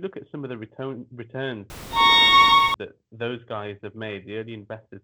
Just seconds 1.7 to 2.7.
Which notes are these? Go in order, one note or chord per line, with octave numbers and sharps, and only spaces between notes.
A#5 C#6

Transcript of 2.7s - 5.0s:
that those guys have made, the early investors